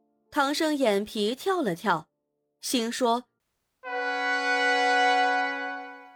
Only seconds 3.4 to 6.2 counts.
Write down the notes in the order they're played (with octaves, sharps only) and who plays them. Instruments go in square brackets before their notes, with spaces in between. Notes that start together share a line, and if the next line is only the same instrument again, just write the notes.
[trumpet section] C#4 B4 F#5